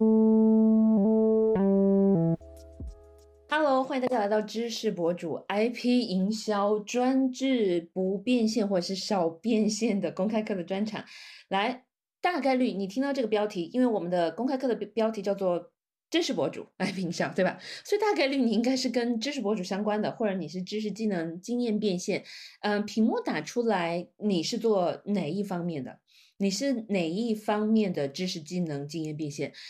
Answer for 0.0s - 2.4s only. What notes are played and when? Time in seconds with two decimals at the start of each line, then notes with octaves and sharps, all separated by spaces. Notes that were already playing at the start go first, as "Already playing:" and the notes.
Already playing: A3
0.97 G3
1.05 A3
1.55 F#3
1.59 G3
2.15 E3